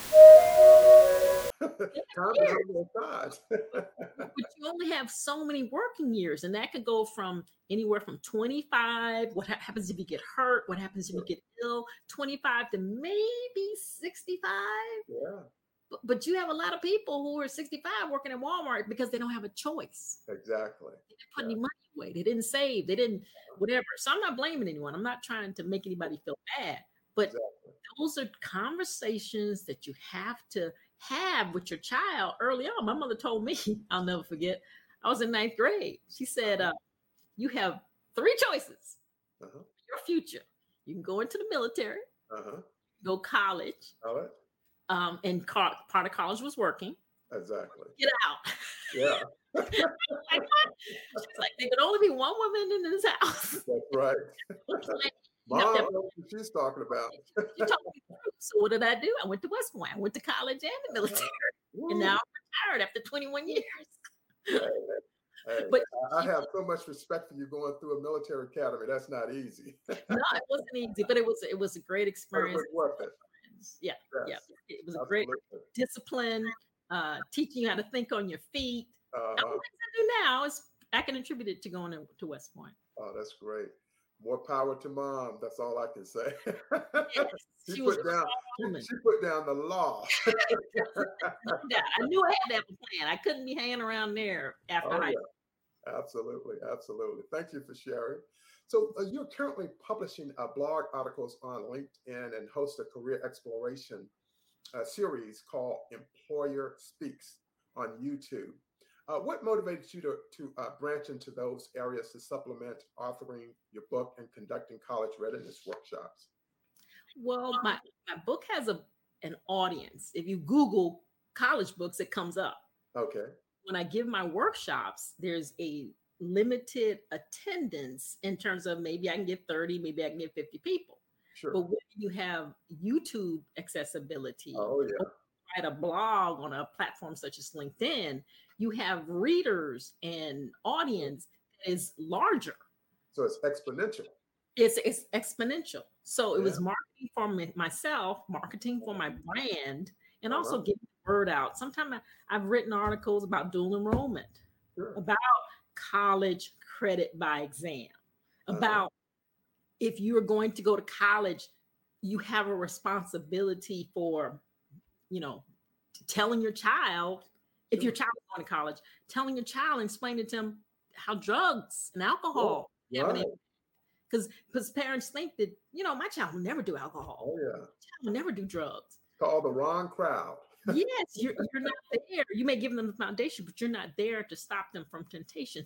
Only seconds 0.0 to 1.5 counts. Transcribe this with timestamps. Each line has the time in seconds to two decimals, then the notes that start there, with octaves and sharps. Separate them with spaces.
0.12 B4 D#5
0.34 B4 F5
0.56 F#4 D#5
0.77 F#4 D#5
0.99 B4 C#5
1.20 B4 C#5